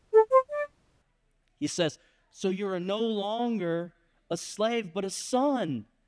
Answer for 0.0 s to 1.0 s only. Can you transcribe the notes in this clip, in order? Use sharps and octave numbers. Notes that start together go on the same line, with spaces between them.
A4
C5
D5